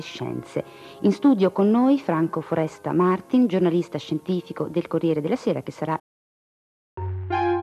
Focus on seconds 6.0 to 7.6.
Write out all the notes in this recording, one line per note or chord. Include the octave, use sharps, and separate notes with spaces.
F#2
F4 G5 G#5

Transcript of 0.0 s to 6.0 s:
scienze. In studio con noi Franco Foresta Martin, giornalista scientifico del Corriere della Sera che sarà